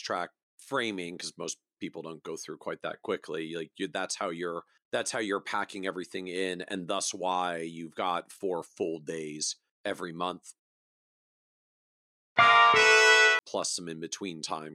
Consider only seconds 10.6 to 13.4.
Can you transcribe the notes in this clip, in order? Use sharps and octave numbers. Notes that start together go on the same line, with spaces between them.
G#3 A#4 F5 D6 F6
F#4 A4 B4 E5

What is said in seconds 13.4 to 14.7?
plus some in between time